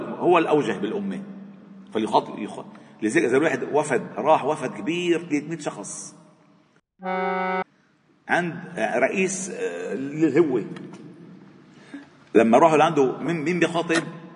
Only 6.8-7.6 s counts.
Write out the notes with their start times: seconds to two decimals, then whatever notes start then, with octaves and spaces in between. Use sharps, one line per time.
7.01 F#3 G4